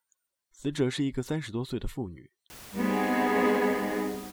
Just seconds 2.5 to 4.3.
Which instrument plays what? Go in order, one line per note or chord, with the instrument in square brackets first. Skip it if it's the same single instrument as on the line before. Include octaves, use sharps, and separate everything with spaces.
[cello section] G3 G#3 B3 C4 D#4 G#4